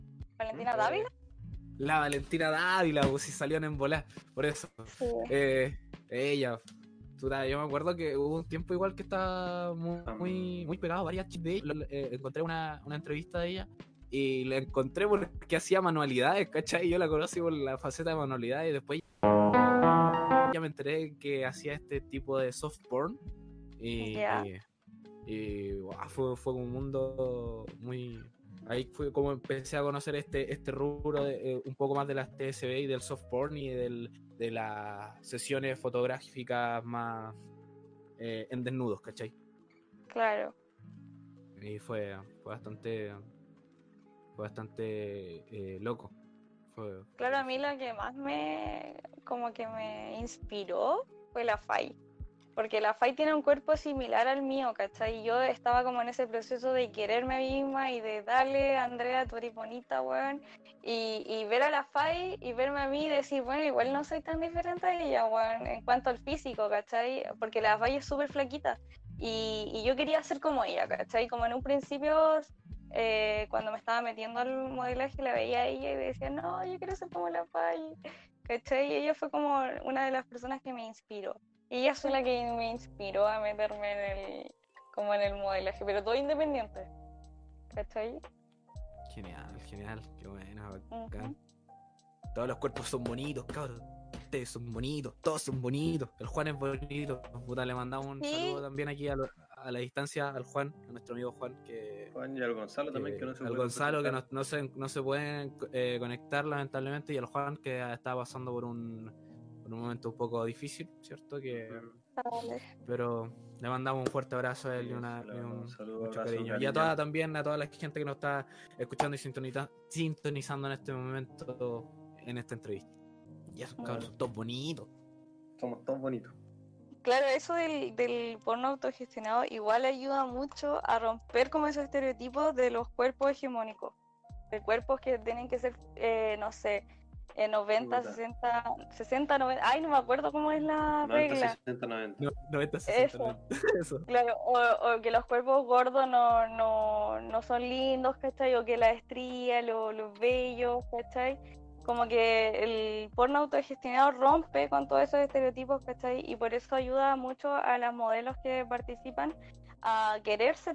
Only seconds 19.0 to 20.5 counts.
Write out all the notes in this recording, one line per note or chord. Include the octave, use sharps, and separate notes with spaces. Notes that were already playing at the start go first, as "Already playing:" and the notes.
G#2
B3
E3
A#5
C4